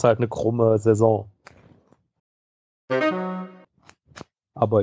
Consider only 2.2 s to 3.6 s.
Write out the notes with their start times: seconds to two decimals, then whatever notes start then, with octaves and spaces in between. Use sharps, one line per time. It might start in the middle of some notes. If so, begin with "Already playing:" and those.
2.91 C3
3.01 D#4
3.11 F#3